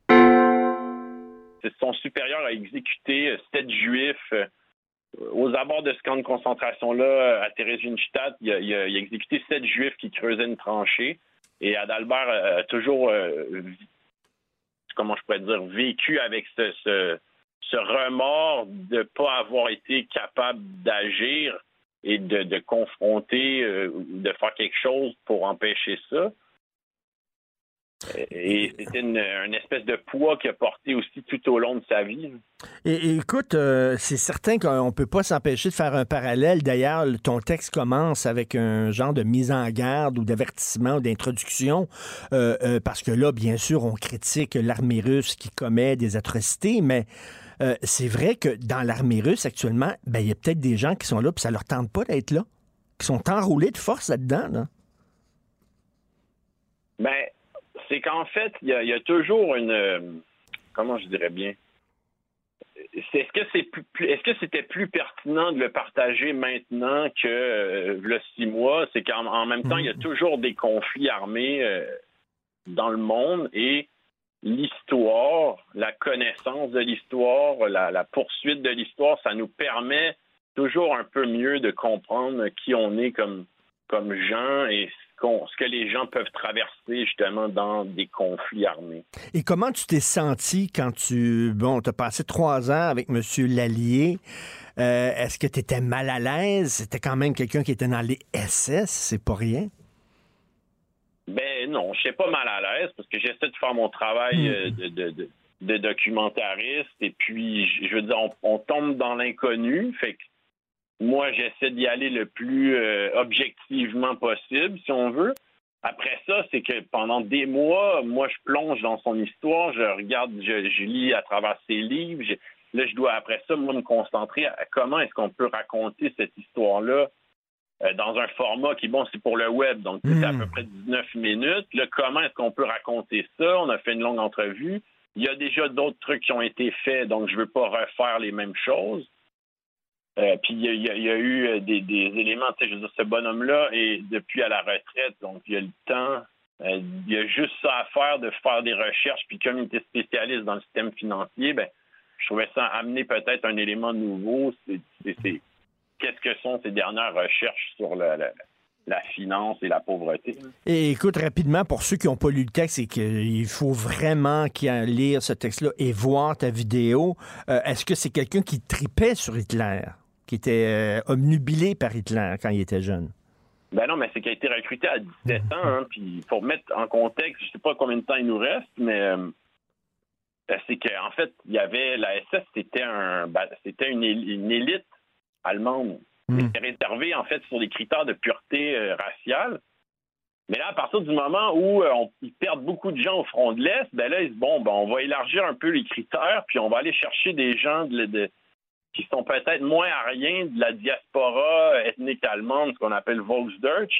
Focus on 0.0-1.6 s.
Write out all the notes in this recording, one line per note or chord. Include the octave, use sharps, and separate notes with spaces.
B3 F4 A4 C5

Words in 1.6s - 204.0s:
son supérieur a exécuté euh, sept juifs euh, aux abords de ce camp de concentration-là, à Theresienstadt. Il, il, a exécuté sept juifs qui creusaient une tranchée. Et Adalbert a toujours comment je pourrais dire, vécu avec ce, ce, remords de ne pas avoir été capable d'agir et de, confronter euh, de faire quelque chose pour empêcher ça. Et c'était une, espèce de poids qu'il a porté aussi tout au long de sa vie. Et, écoute, euh, c'est certain qu'on ne peut pas s'empêcher de faire un parallèle. D'ailleurs, ton texte commence avec un genre de mise en garde ou d'avertissement ou d'introduction, euh, euh, parce que là, bien sûr, on critique l'armée russe qui commet des atrocités, mais c'est vrai que dans l'armée russe actuellement, ben, il y a peut-être des gens qui sont là, puis ça leur tente pas d'être là, qui sont enroulés de force là-dedans. Là. Ben, c'est qu'en fait, il y, a, toujours une. comment je dirais bien? Est-ce que c'est plus, est-ce que c'était plus pertinent de le partager maintenant que euh, le six mois? C'est qu'en même temps, il y a mhm. toujours des conflits armés euh, dans le monde et l'histoire, la connaissance de l'histoire, la, la poursuite de l'histoire, ça nous permet toujours un peu mieux de comprendre qui on est comme comme gens et ce que les gens peuvent traverser justement dans des conflits armés. Et comment tu t'es senti quand tu, bon, tu as passé trois ans avec M. Lallier? Euh, est-ce que tu étais mal à l'aise? C'était quand même quelqu'un qui était dans les SS, c'est pas rien? Ben non, je suis pas mal à l'aise parce que j'essaie de faire mon travail hmm. euh, de, de, documentariste et puis, je veux dire, on, on tombe dans l'inconnu. Fait que moi, j'essaie d'y aller le plus euh, objectivement possible, si on veut. Après ça, c'est que pendant des mois, moi, je plonge dans son histoire, je regarde, je, lis à travers ses livres. là, je dois, après ça, moi, me concentrer à comment est-ce qu'on peut raconter cette histoire-là euh, dans un format qui, bon, c'est pour le web, donc c'est à hmm. peu près 19 minutes. Là, comment est-ce qu'on peut raconter ça? On a fait une longue entrevue. Il y a déjà d'autres trucs qui ont été faits, donc je ne veux pas refaire les mêmes choses. Euh, puis il y, a, eu euh, des, éléments, tu sais, je veux dire, ce bonhomme-là est depuis à la retraite, donc il y a le temps, euh, il y a juste ça à faire de faire des recherches, puis comme il était spécialiste dans le système financier, ben, je trouvais ça amener peut-être un élément nouveau. C'est, qu'est-ce que sont ces dernières recherches sur la finance et la pauvreté? Et écoute, rapidement, pour ceux qui n'ont pas lu le texte et qu'il faut vraiment lire ce texte-là et voir ta vidéo, est-ce que c'est quelqu'un qui tripait sur Hitler? Qui était euh, omnubilé par Hitler quand il était jeune. Ben non, mais c'est qu'il a été recruté à 17 ans. Hein, puis pour mettre en contexte, je sais pas combien de temps il nous reste, mais euh, ben, c'est qu'en fait, il y avait la SS, c'était un, ben, c'était une, élite allemande. Hmm. C'était réservé en fait sur des critères de pureté euh, raciale. Mais là, à partir du moment où on, ils perdent beaucoup de gens au front de l'Est, ben là, ils disent, bon, ben, on va élargir un peu les critères, puis on va aller chercher des gens de qui sont peut-être moins à rien de la diaspora ethnique allemande, ce qu'on appelle Volksdeutsch.